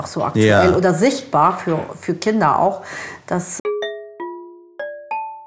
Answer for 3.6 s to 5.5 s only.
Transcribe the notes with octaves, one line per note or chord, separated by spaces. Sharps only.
G#4
E5
F4
D5
A5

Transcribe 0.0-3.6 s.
auch so aktuell ja. oder sichtbar für, für Kinder auch, dass